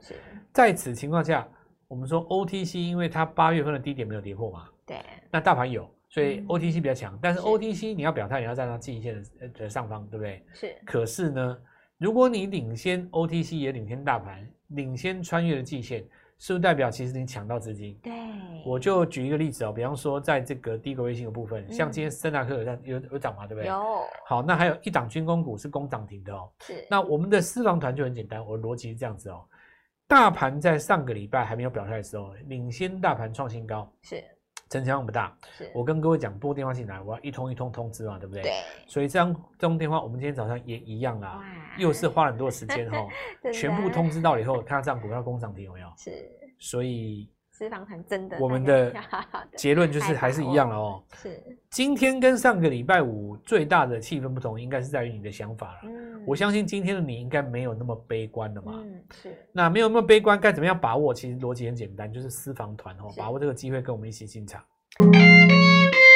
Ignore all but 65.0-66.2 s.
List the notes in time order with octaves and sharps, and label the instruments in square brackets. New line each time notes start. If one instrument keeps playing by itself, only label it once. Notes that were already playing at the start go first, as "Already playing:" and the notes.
Already playing: [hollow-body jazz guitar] A#2 F3 G#3
[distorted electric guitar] G5
F5
C#5
C5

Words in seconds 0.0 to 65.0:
是，在此情况下，我们说 OTC 因为它八月份的低点没有跌破嘛，对，那大盘有，所以 OTC 比较强。但是 OTC 你要表态，你要站到季线的的上方，对不对？是。可是呢，如果你领先 OTC 也领先大盘，领先穿越了季线。是不是代表其实你抢到资金？对，我就举一个例子哦，比方说在这个低轨卫星的部分，嗯、像今天森达科有在有有涨嘛，对不对？有。好，那还有一档军工股是攻涨停的哦。是。那我们的私房团就很简单，我的逻辑是这样子哦。大盘在上个礼拜还没有表态的时候，领先大盘创新高。是。成交量不大。我跟各位讲，拨电话进来，我要一通一通通知嘛，对不对？对。所以这张这通电话，我们今天早上也一样啦。又是花很多时间哈，全部通知到了以后，看这样股票工涨停有没有？是，所以私房团真的，我们 的结论就是还是一样了哦。是，今天跟上个礼拜五最大的气氛不同，应该是在于你的想法了。嗯，我相信今天的你应该没有那么悲观了嘛。嗯，是。那没有那么悲观，该怎么样把握？其实逻辑很简单，就是私房团哦，把握这个机会跟我们一起进场。